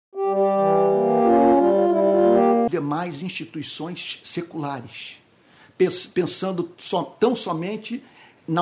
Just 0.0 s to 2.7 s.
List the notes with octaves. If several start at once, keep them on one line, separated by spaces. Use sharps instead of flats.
G4
G3
G4
E3
A#3
C#4 F4
F4
G3 F4
F4
G3 E4
E4
F4
A#3
G4